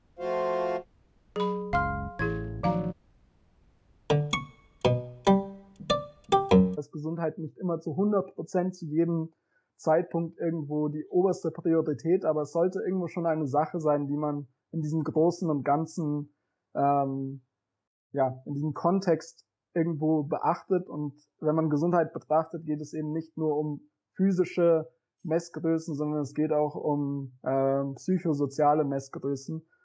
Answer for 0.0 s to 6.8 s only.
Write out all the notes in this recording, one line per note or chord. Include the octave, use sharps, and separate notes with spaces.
F3 A3 F4 F#4 C5 F5
F#3 G#4 B5
F#1 C#2 F5 C6 F6
A1 A2 E3 E4 G#4 G#6
A1 D#3 F3 F#3 F5 A#5
D3
C#6
B2
G3
D5
G4
F#2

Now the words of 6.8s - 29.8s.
ist Gesundheit nicht immer zu 100 Prozent zu jedem Zeitpunkt irgendwo die oberste Priorität, aber es sollte irgendwo schon eine Sache sein, die man in diesem großen und ganzen, ähm, ja, in diesem Kontext irgendwo beachtet. Und wenn man Gesundheit betrachtet, geht es eben nicht nur um physische Messgrößen, sondern es geht auch um äh, psychosoziale Messgrößen.